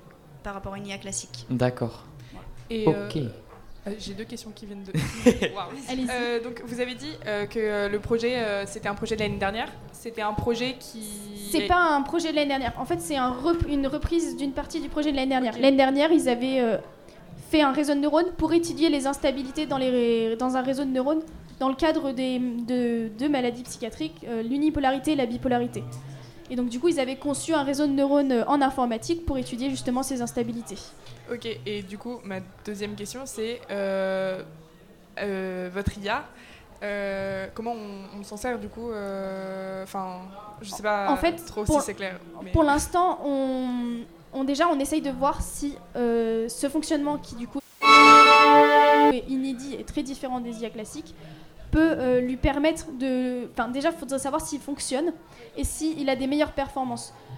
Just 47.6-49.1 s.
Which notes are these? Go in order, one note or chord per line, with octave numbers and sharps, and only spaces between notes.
D4 A4 C#6 E6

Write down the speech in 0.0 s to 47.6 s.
par rapport à une IA classique. D'accord. Et ok. Euh, euh, j'ai deux questions qui viennent de. wow. donc vous avez dit que le projet, c'était un projet de l'année dernière. C'était un projet qui. C'est pas un projet de l'année dernière. En fait, c'est un une reprise d'une partie du projet de l'année dernière. L'année dernière, ils avaient fait un réseau de neurones pour étudier les instabilités dans, les, dans un réseau de neurones dans le cadre des, de deux maladies psychiatriques, euh, l'unipolarité et la bipolarité. Et donc du coup, ils avaient conçu un réseau de neurones euh, en informatique pour étudier justement ces instabilités. Ok, et du coup, ma deuxième question, c'est euh, votre IA. comment on, s'en sert du coup Enfin, je sais pas en fait, trop si c'est clair. Pour l'instant, on, on, déjà, on essaye de voir si ce fonctionnement, qui du coup